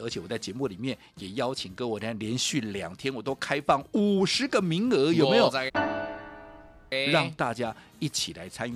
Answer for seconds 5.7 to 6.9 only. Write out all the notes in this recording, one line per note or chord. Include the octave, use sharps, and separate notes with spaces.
G#2 D4 E4 A5 F#6